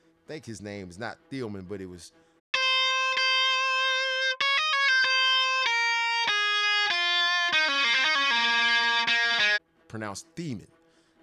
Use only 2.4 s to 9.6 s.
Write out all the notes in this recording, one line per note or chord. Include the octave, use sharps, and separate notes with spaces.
C5
C5
C#5
D#5
C#5
C5
C5
A#4
G#4
F4
D#4
C#4
A#3
C4
D#4
C#4
A#3
A#3
G#3